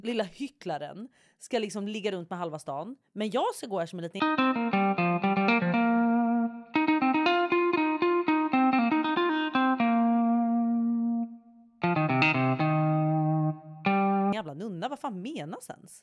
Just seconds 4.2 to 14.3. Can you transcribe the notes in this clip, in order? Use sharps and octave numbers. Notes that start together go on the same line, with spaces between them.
D#4
C4
A#3
G3
F3
G3
G3
A#3
F3
A#3
D#4
D#4
C4
D#4
F4
F4
F4
D#4
F4
D#4
C4
C4
A#3
D#4
D#4
F4
D#4
C4
A#3
F3
D#3
C3
D#3
C3
D#3
G3